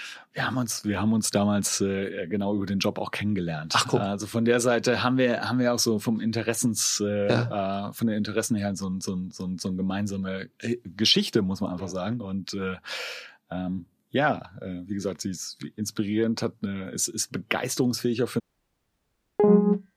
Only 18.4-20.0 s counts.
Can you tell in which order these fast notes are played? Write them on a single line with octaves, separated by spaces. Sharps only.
G#4 G#3 F#3